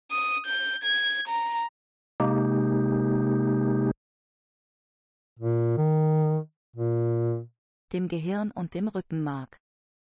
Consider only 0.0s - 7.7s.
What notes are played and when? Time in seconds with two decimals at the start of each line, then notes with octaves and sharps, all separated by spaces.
0.11 D#6
0.46 G6
0.84 G#6
1.28 A#5
2.20 C3 G#3 A#3 D#4 G4
5.39 A#2
5.78 D#3
6.76 A#2